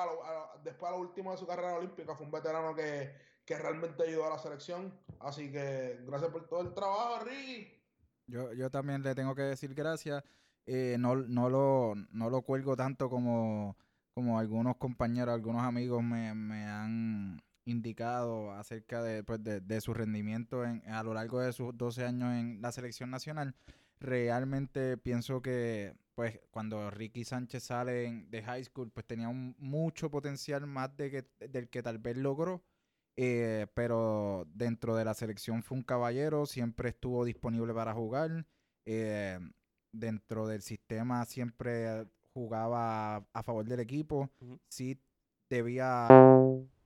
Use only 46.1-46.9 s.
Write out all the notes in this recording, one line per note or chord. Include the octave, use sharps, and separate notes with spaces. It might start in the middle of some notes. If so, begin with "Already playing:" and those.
Already playing: C3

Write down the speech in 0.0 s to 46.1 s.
a lo- a- después a lo último de su carrera olímpica, fue un veterano que, que realmente ayudó a la selección. Así que gracias por todo el trabajo, Ricky. Yo, yo también le tengo que decir gracias. Eh, no, no, lo, no lo cuelgo tanto como, como algunos compañeros, algunos amigos me, me han indicado acerca de, pues, de, de su rendimiento en, a lo largo de sus 12 años en la selección nacional. Realmente pienso que pues cuando Ricky Sánchez sale en- de high school, pues tenía un, mucho potencial más de que, del que tal vez logró. Eh, pero dentro de la selección fue un caballero, siempre estuvo disponible para jugar. eh, dentro del sistema siempre jugaba a, a favor del equipo. Ujú. Sí debía